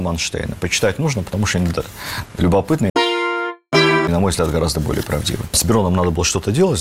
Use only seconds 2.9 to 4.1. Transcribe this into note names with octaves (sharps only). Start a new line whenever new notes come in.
F4 A#4
D#2 E4 G4